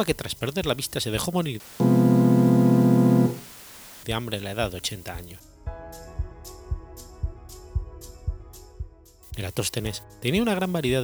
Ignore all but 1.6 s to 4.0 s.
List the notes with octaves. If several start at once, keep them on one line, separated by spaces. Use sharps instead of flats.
C3 F3 G#3 B3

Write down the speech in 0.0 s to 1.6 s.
que tras perder la vista se dejó morir